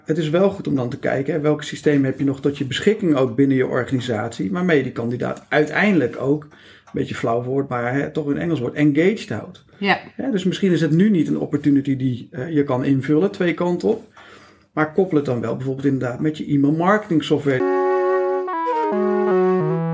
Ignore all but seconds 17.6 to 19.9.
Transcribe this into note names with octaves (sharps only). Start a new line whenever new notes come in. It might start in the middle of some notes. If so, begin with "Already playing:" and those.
Already playing: C#4 F#4
F#4
E4
B4
D#4 A#4
G#4
G#3 F#4
G#3
F#3
D#3
E3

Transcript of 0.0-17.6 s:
het is wel goed om dan te kijken welke systemen heb je nog tot je beschikking ook binnen je organisatie, waarmee je die kandidaat uiteindelijk ook, een beetje flauw woord, maar hè, toch in Engels woord, engaged houdt. Ja. dus misschien is het nu niet een opportunity die uh, je kan invullen, twee kanten op. Maar koppel het dan wel bijvoorbeeld inderdaad met je e-mail marketing software